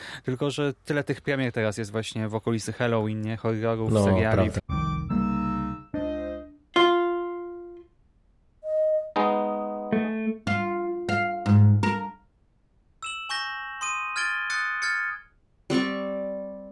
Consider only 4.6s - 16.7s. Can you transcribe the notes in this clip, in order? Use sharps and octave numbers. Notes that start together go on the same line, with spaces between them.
F1 C2 D#3 C4 D6
C2 C#3 G3 A#3 D#4 E6
C#2 D4 C5 D#5
F4
D#5
G#3 B3 D#4
A3
F4
F5
G#2
A#4
E6 E7 F#7
G#5 C#6 G6 A#6
C6 D#6 D#7
F6 G#6 A6 D7 G7
D#6 F#6 A6 C#7
F6 G#6 A6 C#7
G3 C4 D5 C#6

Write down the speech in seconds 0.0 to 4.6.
Tylko, że tyle tych premier teraz jest właśnie w okolicy Halloween, nie? Horrorów, no, seriali, prawda.